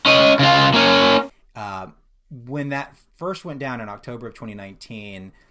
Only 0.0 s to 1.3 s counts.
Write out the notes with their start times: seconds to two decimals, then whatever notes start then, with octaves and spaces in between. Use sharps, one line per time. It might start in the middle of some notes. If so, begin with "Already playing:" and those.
0.06 C#4 D#5
0.39 C#3 F4
0.74 A#3 C#4